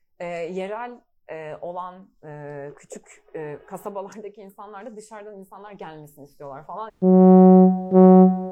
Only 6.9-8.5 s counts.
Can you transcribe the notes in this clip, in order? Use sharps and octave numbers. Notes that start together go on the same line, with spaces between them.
F#3
F#3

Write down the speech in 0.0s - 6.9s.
e, yerel e, olan e, küçük e, kasabalardaki insanlar da dışarıdan insanlar gelmesini istiyorlar falan.